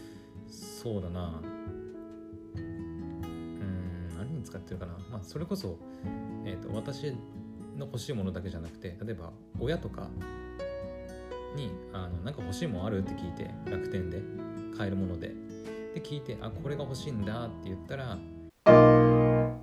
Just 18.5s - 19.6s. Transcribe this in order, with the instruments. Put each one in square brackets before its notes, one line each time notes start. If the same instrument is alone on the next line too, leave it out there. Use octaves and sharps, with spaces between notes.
[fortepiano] B1 A#3 F4 D#5 D6